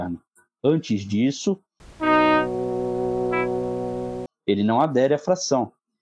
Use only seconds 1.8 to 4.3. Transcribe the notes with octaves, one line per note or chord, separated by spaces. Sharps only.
B2 F#3 D#4
E4